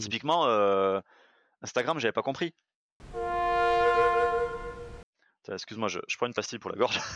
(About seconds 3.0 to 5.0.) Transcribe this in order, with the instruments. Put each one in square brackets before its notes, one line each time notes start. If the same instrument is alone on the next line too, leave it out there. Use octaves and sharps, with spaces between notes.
[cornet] F4 [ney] A#4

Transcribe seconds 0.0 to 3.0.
typiquement, euh, Instagram, j'avais pas compris.